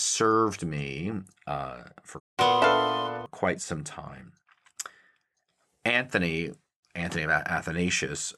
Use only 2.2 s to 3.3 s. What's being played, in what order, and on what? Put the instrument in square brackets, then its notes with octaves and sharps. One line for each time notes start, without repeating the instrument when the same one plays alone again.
[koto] A#2 B3 [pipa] F#4 [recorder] C6
[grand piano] D4 A4 B4 [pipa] E5 F5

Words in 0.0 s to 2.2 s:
served me uh, for